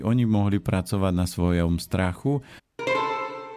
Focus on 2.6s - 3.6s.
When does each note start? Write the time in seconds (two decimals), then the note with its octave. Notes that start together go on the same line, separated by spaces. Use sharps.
2.79 A#4
2.87 C5
2.95 A4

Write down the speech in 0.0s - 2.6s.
oni mohli pracovať na svojom strachu